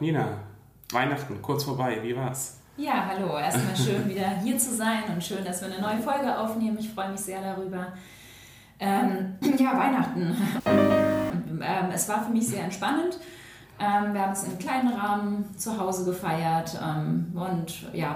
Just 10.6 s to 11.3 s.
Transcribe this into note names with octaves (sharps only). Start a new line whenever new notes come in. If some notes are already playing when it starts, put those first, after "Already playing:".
G#1 G#2 G3 C4 D#4 D#5
D5
D#4 D#5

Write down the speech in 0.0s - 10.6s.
Nina, Weihnachten kurz vorbei, wie war's? Ja, hallo. Erstmal schön wieder hier zu sein und schön, dass wir eine neue Folge aufnehmen. Ich freue mich sehr darüber. Ähm, ja, Weihnachten.